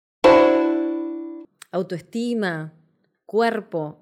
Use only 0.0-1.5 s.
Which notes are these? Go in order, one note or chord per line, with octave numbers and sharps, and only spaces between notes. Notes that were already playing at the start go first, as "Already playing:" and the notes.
D4 E4 F#4 C5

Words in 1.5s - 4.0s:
autoestima, cuerpo.